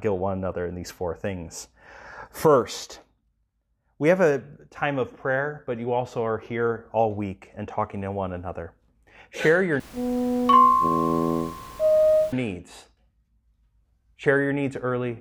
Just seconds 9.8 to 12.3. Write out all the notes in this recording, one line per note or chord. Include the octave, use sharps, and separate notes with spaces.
B3
C6 C#6
E2
D#5